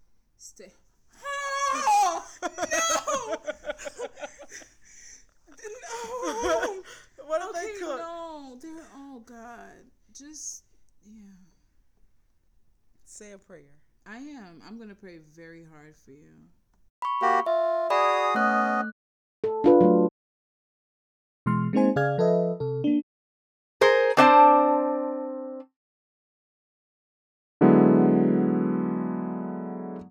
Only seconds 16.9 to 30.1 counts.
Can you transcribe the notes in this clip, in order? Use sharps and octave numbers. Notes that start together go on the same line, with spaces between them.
B5 C#6
A#3 F#4 G4
F4 E5
F#4 G#4 D5 G#5 B5 D#6
A3 B3 C#4 D#5 F#6
A4
D4 F4 B4
F#3 A3
B2 E3 G#3 C6 F6
G#3 A#3 C4 D#4 C5 G#5
C#3 G#4 D5 F5 F6 G#6
F3 A4 B4 D#5 E5
C3 A4
A#3 D4
G#4 A#4 C5
C4 D4 C5 D5 F5 A5
D3 F#3 G#3 B3 E4